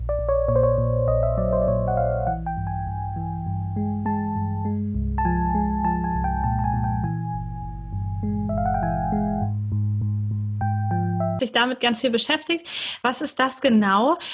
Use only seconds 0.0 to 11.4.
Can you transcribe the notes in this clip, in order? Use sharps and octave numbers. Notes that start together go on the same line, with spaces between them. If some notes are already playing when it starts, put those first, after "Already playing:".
Already playing: A#1
D5
A#1
C#5
A#2 C#5
C5
C#5
A#2
A#1 D#5
E5
F#3 D5
C5
D5
A#2 C#5
F#5
A#1 F5
E3 F#5
G5
G2
G#5
G2
E3
G2
G#3
G#3 A5
G2
G#3
C2
A5
F3 G#5
G#3
F3 A5
G#5
C2
G5
A#2 A5
A5
G#5
A#2
G5
E3 G#5
G1
G1
G2
G#3
E5
G1 F5
F#5
G5
E3 G#5
G#3
G#2
G#2
G#2
G#2
G#2 G5
F3 G5
E5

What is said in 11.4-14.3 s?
dich damit ganz viel beschäftigt. Was ist das genau?